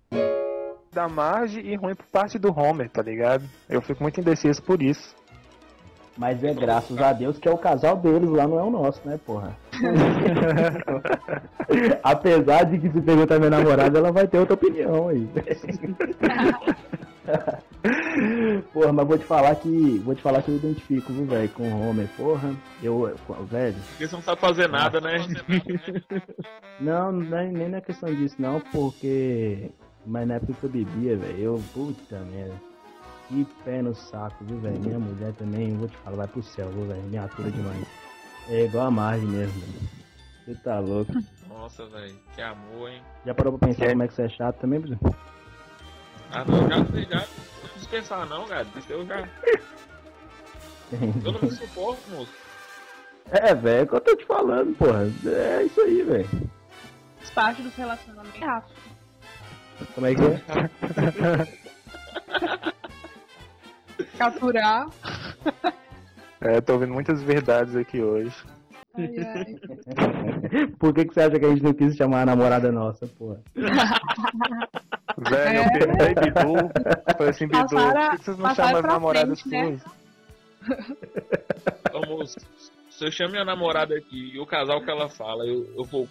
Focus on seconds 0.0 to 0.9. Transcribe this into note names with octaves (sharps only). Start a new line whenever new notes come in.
E4 F4 G#4 B4 C#5 D#5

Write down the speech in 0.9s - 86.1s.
da Marge e ruim por parte do Homer, tá ligado? Eu fico muito indeciso por isso. Mas é graças a Deus que é o casal deles lá, não é o nosso, né, porra? Apesar de que se perguntar minha namorada, ela vai ter outra opinião aí. porra, mas vou te falar que. Vou te falar que eu identifico, viu, velho, com o Homer, porra. Eu, velho. Porque você não sabe fazer nada, né? Não, não é nem na questão disso, não, porque. Mas na época que eu bebia, velho, eu. Puta merda. Que pé no saco, viu, velho? Minha mulher também, vou te falar, vai pro céu, viu, velho? Me atura demais. É igual a Marge mesmo, velho. Você tá louco. Nossa, velho, que amor, hein? Já parou pra pensar como é que você é chato também, Bruno? Ah, não, já, já. Não preciso pensar, não, cara. Isso eu já. Eu não me suporto, moço. É, velho, é o que eu tô te falando, porra. É isso aí, velho. Faz parte do relacionamento. Ah, Como é que é? capturar. É, tô ouvindo muitas verdades aqui hoje. Ai, ai. Por que, que você acha que a gente não quis chamar a namorada nossa, porra? Velho, É. eu perguntei Bidu, falei assim, Bidu, por que vocês não chamam as namoradas frente, né? suas? Ô, moço, se eu chamo minha namorada aqui e o casal que ela fala, eu, eu vou